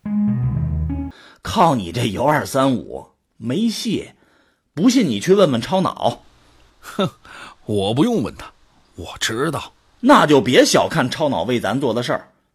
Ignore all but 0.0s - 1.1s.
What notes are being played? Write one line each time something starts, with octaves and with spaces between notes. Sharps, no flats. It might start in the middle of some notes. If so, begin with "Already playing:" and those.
G#3
B2
C2
D#2
C#4